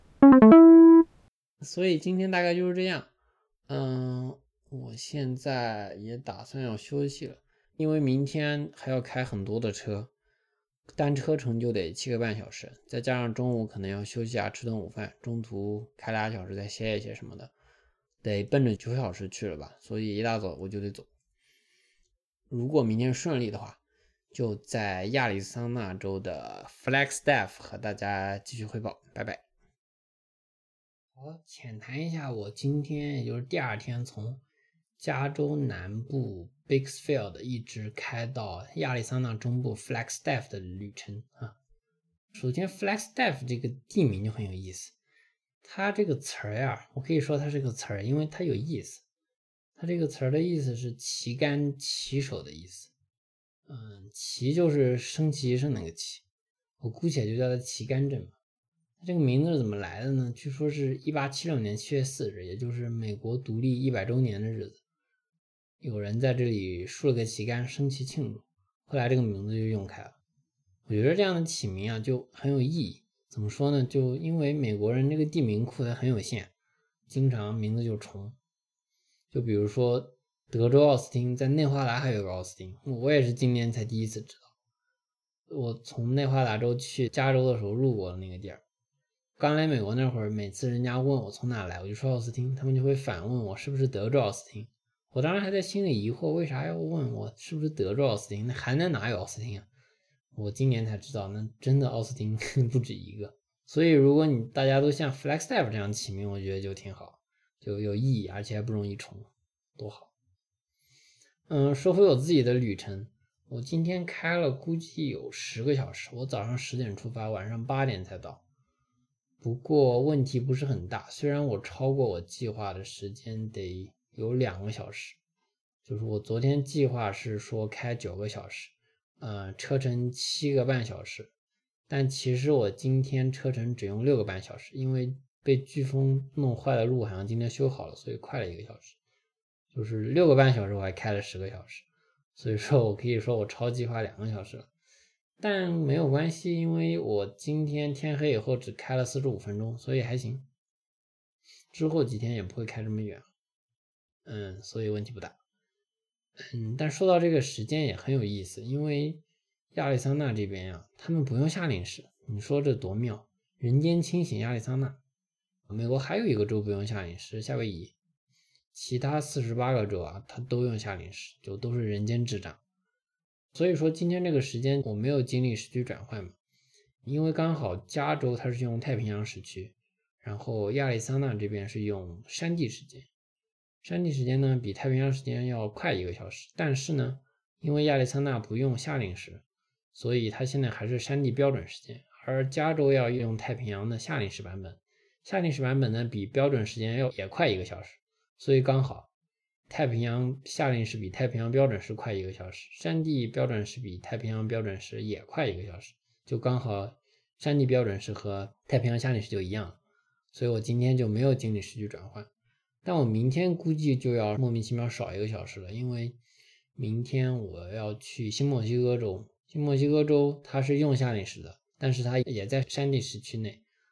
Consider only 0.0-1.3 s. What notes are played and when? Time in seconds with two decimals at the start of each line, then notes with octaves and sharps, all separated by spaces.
0.22 C#4
0.32 C4
0.42 A3
0.52 E4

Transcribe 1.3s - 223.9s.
所以今天大概就是这样。嗯，我现在也打算要休息了，因为明天还要开很多的车，单车程就得七个半小时，再加上中午可能要休息啊，吃顿午饭，中途开俩小时再歇一歇什么的，得奔着九小时去了吧。所以一大早我就得走。如果明天顺利的话，就在亚利桑那州的 Flagstaff 和大家继续汇报。拜拜。好，浅谈一下我今天，也就是第二天从 加州南部 Bixfield 一直开到亚利桑那中部 Flagstaff 的旅程啊。首先，Flagstaff 这个地名就很有意思，它这个词儿呀，我可以说它是个词儿，因为它有意思。它这个词儿的意思是旗杆旗手的意思，嗯，旗就是升旗仪式那个旗，我姑且就叫它旗杆镇吧。它这个名字是怎么来的呢？据说是一八七六年七月四日，也就是美国独立一百周年的日子，有人在这里竖了个旗杆升旗庆祝，后来这个名字就用开了。我觉得这样的起名啊就很有意义。怎么说呢？就因为美国人这个地名库它很有限，经常名字就重。就比如说，德州奥斯汀在内华达还有个奥斯汀，我也是今年才第一次知道。我从内华达州去加州的时候路过了那个地儿。刚来美国那会儿，每次人家问我从哪来，我就说奥斯汀，他们就会反问我是不是德州奥斯汀。我当时还在心里疑惑，为啥要问我是不是德州奥斯汀？那还能哪有奥斯汀啊？我今年才知道，那真的奥斯汀不止一个。所以如果你大家都像 Flagstaff 这样起名，我觉得就挺好。就有意义，而且还不容易重，多好。嗯，说回我自己的旅程，我今天开了估计有十个小时，我早上十点出发，晚上八点才到。不过问题不是很大，虽然我超过我计划的时间得有两个小时，就是我昨天计划是说开九个小时，呃，车程七个半小时，但其实我今天车程只用六个半小时，因为。被飓风弄坏的路好像今天修好了，所以快了一个小时，就是六个半小时，我还开了十个小时，所以说我可以说我超计划两个小时了，但没有关系，因为我今天天黑以后只开了四十五分钟，所以还行，之后几天也不会开这么远，嗯，所以问题不大，嗯，但说到这个时间也很有意思，因为亚利桑那这边呀，他们不用夏令时，你说这多妙，人间清醒亚利桑那。美国还有一个州不用夏令时，夏威夷。其他四十八个州啊，它都用夏令时，就都是人间智障。所以说今天这个时间我没有经历时区转换嘛，因为刚好加州它是用太平洋时区，然后亚利桑那这边是用山地时间，山地时间呢比太平洋时间要快一个小时，但是呢，因为亚利桑那不用夏令时，所以它现在还是山地标准时间，而加州要用太平洋的夏令时版本，夏令时版本呢比标准时间要也快一个小时，所以刚好。太平洋夏令时比太平洋标准时快一个小时，山地标准时比太平洋标准时也快一个小时，就刚好山地标准时和太平洋夏令时就一样，所以我今天就没有经历时区转换，但我明天估计就要莫名其妙少一个小时了，因为明天我要去新墨西哥州，新墨西哥州它是用夏令时的，但是它也在山地时区内，